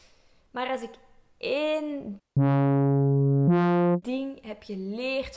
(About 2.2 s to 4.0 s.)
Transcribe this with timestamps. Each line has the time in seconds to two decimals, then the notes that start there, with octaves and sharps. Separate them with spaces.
2.37 C#3
3.48 F3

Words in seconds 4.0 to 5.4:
ding heb geleerd